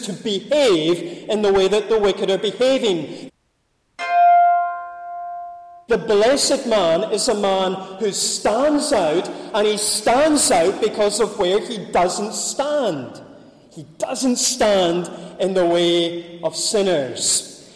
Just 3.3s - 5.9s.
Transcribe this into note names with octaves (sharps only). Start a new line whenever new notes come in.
F4 C5 F5